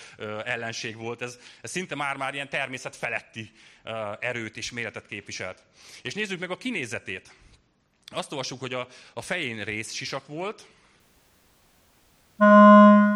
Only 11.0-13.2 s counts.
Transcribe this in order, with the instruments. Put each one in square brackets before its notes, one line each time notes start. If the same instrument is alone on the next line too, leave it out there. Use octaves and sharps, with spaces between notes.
[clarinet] G#3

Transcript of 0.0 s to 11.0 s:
ö, ellenség volt. Ez, ez szinte már-már ilyen természet feletti ö, erőt és méretet képviselt. És nézzük meg a kinézetét. Azt olvassuk, hogy a, a fején részsisak volt,